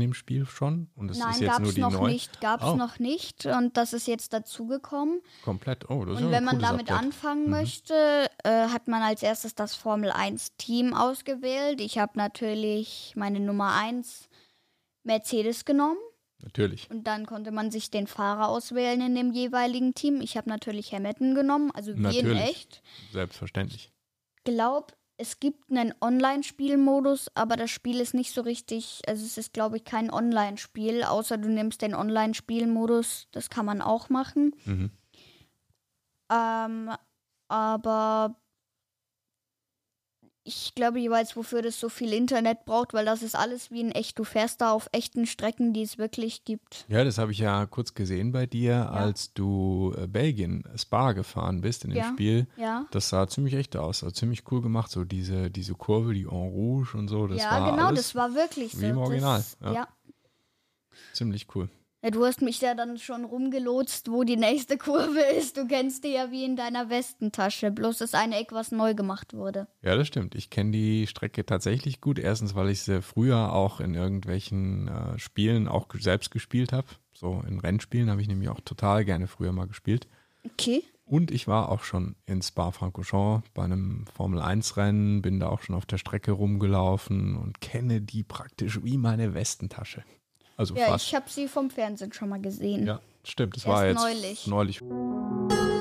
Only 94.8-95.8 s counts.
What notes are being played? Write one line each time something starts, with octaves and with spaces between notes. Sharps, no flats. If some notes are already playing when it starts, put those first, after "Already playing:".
Already playing: B2
B3
G#3
B2
F#4 G#4